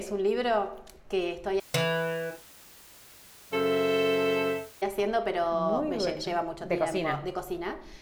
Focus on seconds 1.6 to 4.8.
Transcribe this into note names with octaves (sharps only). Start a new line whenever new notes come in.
E3
F#2 C#3 A4 C5 E5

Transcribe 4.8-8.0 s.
haciendo, pero Muy me bueno. lleva mucho De tiempo. cocina. De cocina.